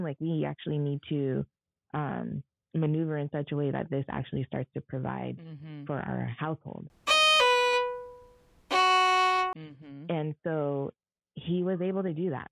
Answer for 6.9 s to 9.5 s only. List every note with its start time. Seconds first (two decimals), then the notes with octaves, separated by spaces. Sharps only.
7.07 D#5
7.40 B4
8.71 F#4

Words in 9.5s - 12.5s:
Mhm. And so he was able to do that.